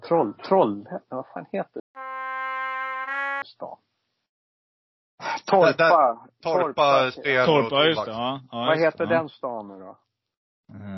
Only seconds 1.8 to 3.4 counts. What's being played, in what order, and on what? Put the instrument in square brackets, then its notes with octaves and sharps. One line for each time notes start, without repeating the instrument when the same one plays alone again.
[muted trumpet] C4
C#4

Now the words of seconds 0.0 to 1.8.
Troll, Trollhättan, vad fan heter